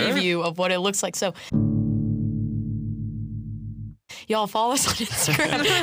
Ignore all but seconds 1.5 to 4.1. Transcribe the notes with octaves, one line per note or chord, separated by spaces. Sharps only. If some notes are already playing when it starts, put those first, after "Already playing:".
G#1 A2 D3